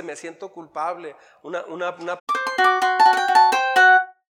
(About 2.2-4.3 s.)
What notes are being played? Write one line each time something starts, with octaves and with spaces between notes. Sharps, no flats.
D6
C5
C6
F#4
D6
F#4 C6
A5
F#4
F#5
G5
F#4
A5
C5 G5
F#4 F#5